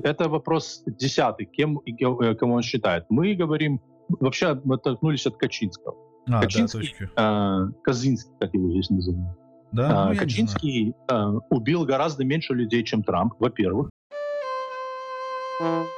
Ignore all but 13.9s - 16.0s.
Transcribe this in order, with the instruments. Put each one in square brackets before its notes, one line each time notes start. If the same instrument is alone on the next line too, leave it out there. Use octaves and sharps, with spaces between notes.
[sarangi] D5
C5
C5
[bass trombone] E3